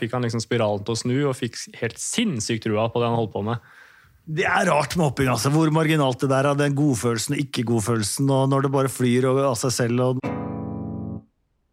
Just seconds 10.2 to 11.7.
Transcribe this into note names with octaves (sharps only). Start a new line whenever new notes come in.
F2 A2 C#3 B3 D4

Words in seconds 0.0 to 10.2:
fikk han liksom spiralen til å snu og fikk helt sinnssykt trua på det han holdt på med. Det er rart med hopping, altså. hvor marginalt det der er. Den godfølelsen og ikke-godfølelsen, og når det bare flyr av seg selv, og